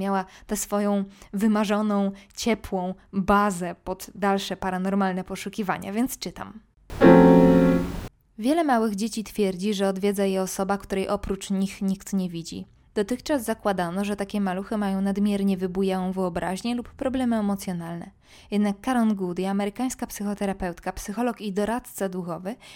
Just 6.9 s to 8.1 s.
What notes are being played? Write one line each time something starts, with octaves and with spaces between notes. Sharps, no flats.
F3 F#3 A3 C4 C#4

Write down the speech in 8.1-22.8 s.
Wiele małych dzieci twierdzi, że odwiedza je osoba, której oprócz nich nikt nie widzi. Dotychczas zakładano, że takie maluchy mają nadmiernie wybujałą wyobraźnię lub problemy emocjonalne. Jednak Karen Goody, amerykańska psychoterapeutka, psycholog i doradca duchowy,